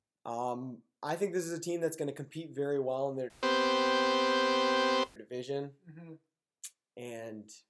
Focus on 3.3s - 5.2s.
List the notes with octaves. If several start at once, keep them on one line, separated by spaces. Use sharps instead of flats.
B3 C4 G4 C5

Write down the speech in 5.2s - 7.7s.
division. hmm And,